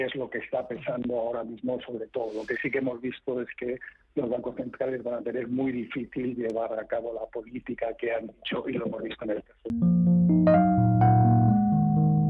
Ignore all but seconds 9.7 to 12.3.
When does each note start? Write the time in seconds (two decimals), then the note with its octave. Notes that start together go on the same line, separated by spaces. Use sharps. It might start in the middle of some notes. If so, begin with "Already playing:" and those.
Already playing: A#3
9.82 F3
10.07 F3
10.29 D#4
10.47 D#5
10.54 F#3 F5
10.78 A#2
11.01 A#2 F#5
11.25 A#3
11.48 G#3
11.72 D#3
11.97 D#3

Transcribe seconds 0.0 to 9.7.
es lo que está pesando ahora mismo sobre todo. Lo que sí que hemos visto es que los bancos centrales van a tener muy difícil llevar a cabo la política que han dicho y lo hemos visto en el caso